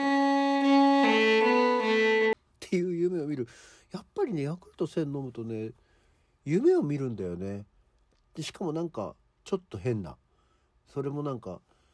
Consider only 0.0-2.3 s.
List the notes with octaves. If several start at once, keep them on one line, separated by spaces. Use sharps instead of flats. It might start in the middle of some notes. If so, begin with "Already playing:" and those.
Already playing: C#4
C#4
A3
B3
A3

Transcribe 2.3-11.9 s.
ていう夢を見る。やっぱりねヤクルト1000飲むとね 夢を見るんだよね。でしかもなんかちょっと変な。それもなんか